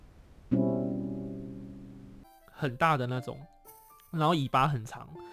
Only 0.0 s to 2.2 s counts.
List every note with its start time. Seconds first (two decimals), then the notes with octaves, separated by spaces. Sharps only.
0.51 B2 G3 C4 C#4 E4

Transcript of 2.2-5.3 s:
很大的那种，然后尾巴很长，